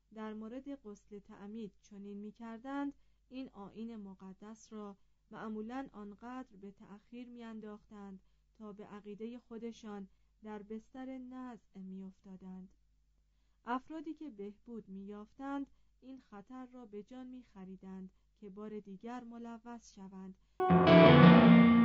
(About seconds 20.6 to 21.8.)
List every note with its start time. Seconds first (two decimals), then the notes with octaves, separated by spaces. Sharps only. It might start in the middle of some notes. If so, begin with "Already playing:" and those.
Already playing: F#4
20.70 F2
20.87 D3 E4
21.05 F2 B3
21.22 F2 A#3